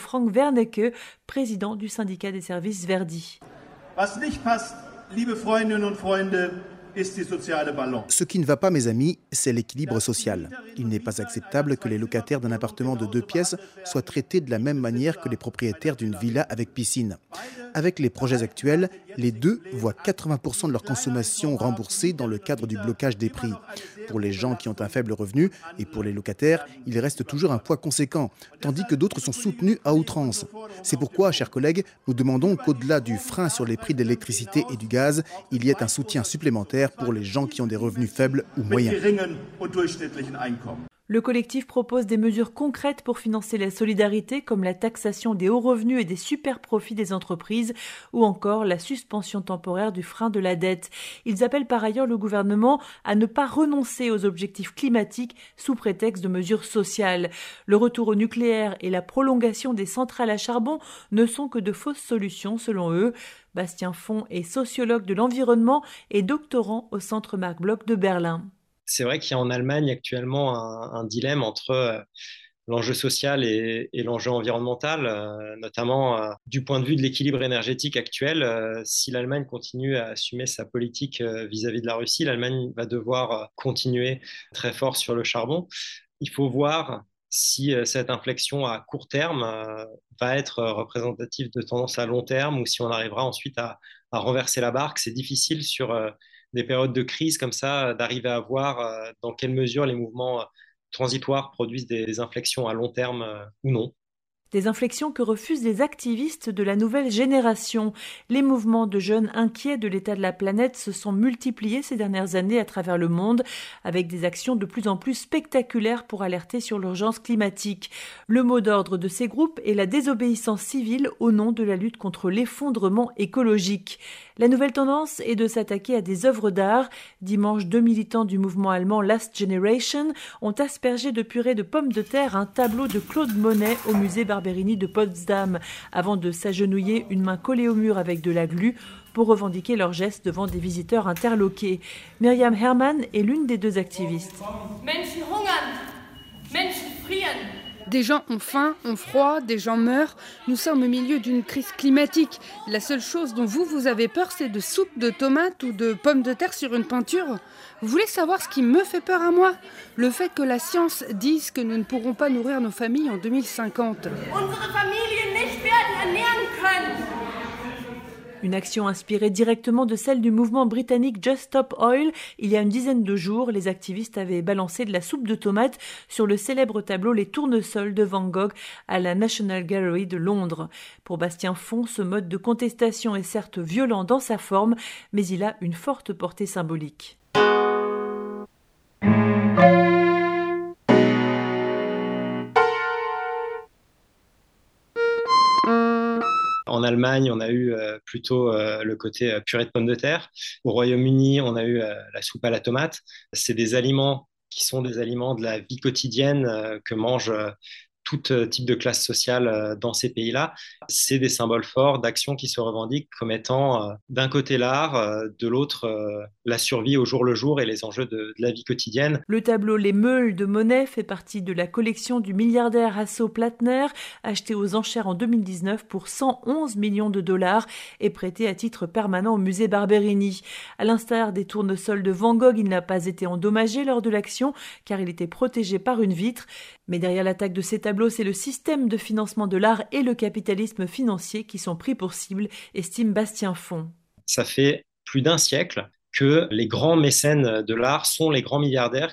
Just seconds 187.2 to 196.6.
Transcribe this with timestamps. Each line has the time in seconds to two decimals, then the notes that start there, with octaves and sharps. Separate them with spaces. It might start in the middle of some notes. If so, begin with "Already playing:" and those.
187.35 G#3 B3 F#4
189.03 A2 G#3
189.57 F3 F4 C#5 F5
190.89 B2 F#3 G#3 B3 D#4
192.56 A4 A#4 F#5 A5 C6 F6
194.97 A#4
195.28 C6
195.67 A#3
196.24 E6